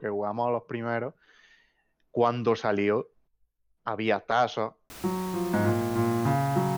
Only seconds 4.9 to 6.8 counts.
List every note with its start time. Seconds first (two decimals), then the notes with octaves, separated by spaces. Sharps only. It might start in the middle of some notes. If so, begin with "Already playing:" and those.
5.04 F#3
5.34 F3
5.53 G#2
5.64 A#2
5.95 A#2
6.25 C#3
6.56 F#3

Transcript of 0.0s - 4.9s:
que jugamos a los primeros, cuando salió, había tazos,